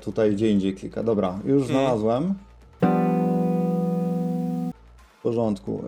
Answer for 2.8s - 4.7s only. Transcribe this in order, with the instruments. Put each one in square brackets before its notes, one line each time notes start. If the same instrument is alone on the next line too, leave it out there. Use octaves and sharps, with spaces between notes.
[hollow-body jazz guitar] F3 G3 B3 D4